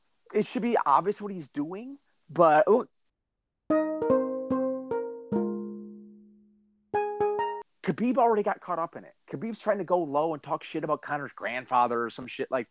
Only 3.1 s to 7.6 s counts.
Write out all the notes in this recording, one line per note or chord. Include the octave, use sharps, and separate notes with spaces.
D#4 D#5
A#4
C4 C5
C4 C5
A#4
G#3 F4 A#4
G#4 G#5
G#4 G#5
A#5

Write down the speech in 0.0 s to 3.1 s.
It should be obvious what he's doing, but look,